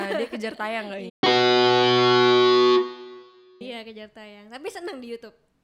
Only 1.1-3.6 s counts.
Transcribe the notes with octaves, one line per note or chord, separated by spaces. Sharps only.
F#4 B4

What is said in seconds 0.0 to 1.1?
dia kejar tayang kayaknya.